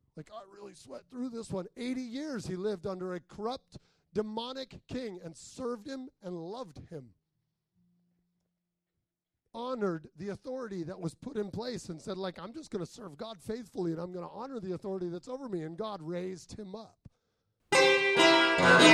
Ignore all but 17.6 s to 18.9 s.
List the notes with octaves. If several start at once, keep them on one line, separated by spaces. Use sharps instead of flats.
G4 C5
A#3 E4
F2 B2
E2 A3 D#4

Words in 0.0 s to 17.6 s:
Like, oh, I really sweat through this one. 80 years he lived under a corrupt, demonic king and served him and loved him. Honored the authority that was put in place and said, like, I'm just going to serve God faithfully and I'm going to honor the authority that's over me. And God raised him up.